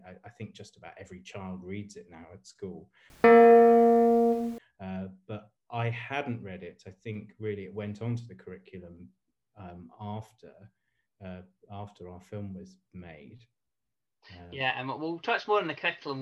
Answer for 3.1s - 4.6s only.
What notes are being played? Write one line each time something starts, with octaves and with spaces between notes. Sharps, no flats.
A#3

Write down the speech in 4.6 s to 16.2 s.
uh, but I hadn't read it. I think really it went onto the curriculum um, after uh, after our film was made. Yeah, and we'll touch more on the curriculum